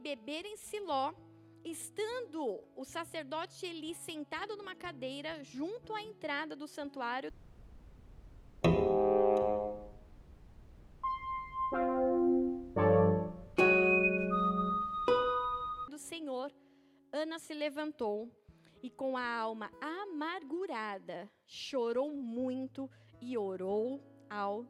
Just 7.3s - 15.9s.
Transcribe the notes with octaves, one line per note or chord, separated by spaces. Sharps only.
E2 G#2 G4 G#4
C6
C4 F4
G2 F3 A4 C#5 D5
F#3 G#3 F#4 D#7
D#6
D#6
B4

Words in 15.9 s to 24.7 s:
do Senhor, Ana se levantou e, com a alma amargurada, chorou muito e orou ao